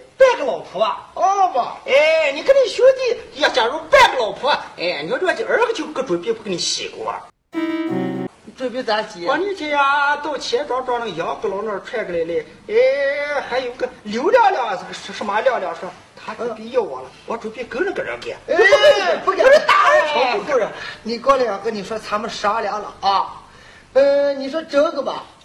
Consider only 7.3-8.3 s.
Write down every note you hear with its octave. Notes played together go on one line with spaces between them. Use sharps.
D#4 E4
C3 F#3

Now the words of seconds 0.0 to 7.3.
办个老婆啊？哦吧，哎，你跟你兄弟要假如办个老婆，哎，你说这二个就搁准备不给你洗过。